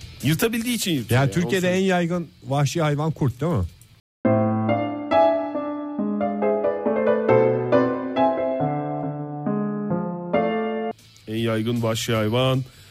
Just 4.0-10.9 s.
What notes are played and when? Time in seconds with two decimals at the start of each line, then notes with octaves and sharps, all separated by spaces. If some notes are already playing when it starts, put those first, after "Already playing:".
4.25 A2 C5 E5
4.68 D4 D5 F5
5.11 D4 E5 G#5
5.55 D4
5.98 G#3
6.21 D5 F5
6.42 G#4 C5 E5
6.64 B4 D5
6.86 A3 D5
6.96 C5
7.07 B4 D5
7.29 B2 A4 C5
7.72 C4 B4 D5
8.16 C4 E5 G#5
8.37 C5 E5
8.60 D3
9.03 D3
9.46 G#3
9.90 F3
10.33 A3 D5 F5